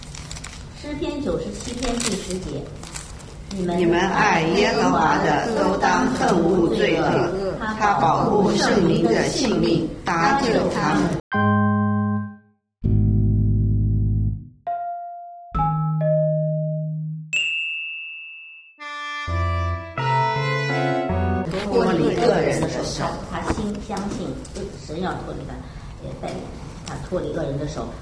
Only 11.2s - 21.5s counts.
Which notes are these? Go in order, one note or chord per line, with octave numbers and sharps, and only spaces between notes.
G#2 G#3 G5 C6 G6
G#1 D2 G#2 B2
F5
D#3 C4 G#5 E6
D#5
E7 F7
D4
F2 E4 D5
C3 A3 B4 E5 A#5
C#3 C5
C4 C#4 F4 E5 F#5
F2 F#3 G3 B3 C#5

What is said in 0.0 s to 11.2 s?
诗篇九十七篇第十节，你们你们爱耶和华的，都当恨恶罪恶。他保护圣灵的性命，搭救他们